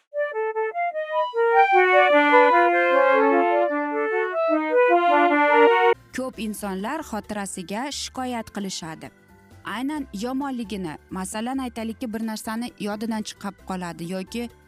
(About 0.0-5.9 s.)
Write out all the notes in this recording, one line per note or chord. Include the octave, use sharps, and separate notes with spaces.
D5
A4
A4
F5
D#5
B5
A#4
G5
F#4
D5
D4
B4
F4
C5
C#4
A4
F4
D5
D4
A4
F#4
E5
D#4
B4
F4
D4
D4
A#4
F#4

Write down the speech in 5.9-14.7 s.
ko'p insonlar xotirasiga shikoyat qilishadi. Aynan yomonligini masalan aytaylikki bir narsani yodidan chiqib qoladi yoki